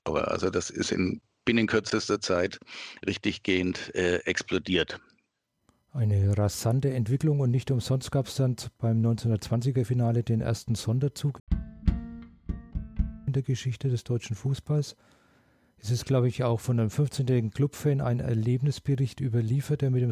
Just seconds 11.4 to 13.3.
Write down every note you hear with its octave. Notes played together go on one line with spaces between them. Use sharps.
A3
A#3
A#3
A3
A3